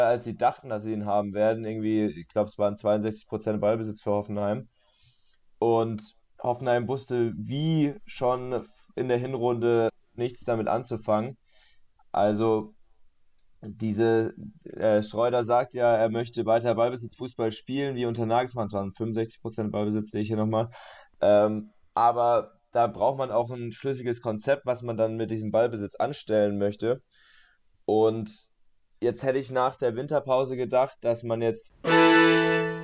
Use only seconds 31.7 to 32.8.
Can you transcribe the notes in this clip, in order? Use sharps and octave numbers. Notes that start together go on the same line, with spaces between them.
E3 A4 B4 A5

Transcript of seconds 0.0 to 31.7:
als sie dachten, dass sie ihn haben werden. Irgendwie, ich glaube, es waren 62% Ballbesitz für Hoffenheim. Und Hoffenheim wusste, wie schon in der Hinrunde nichts damit anzufangen. Also diese äh, Schreuder sagt ja, er möchte weiter Ballbesitz Fußball spielen, wie unter Nagelsmann. Es waren 65% Ballbesitz, sehe ich hier nochmal. Ähm, aber da braucht man auch ein schlüssiges Konzept, was man dann mit diesem Ballbesitz anstellen möchte. Und jetzt hätte ich nach der Winterpause gedacht, dass man jetzt